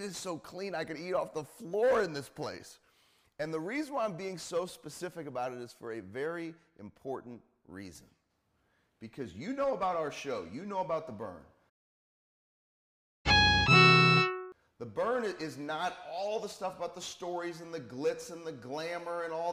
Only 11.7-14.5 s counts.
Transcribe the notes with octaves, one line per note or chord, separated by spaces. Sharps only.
C2 F#2 G#5
C3 E3 F#4 E6